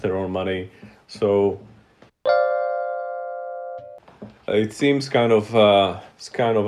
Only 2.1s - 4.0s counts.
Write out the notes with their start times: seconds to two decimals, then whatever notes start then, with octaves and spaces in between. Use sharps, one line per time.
2.26 C5 D5 F5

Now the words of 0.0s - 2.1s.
their own money. So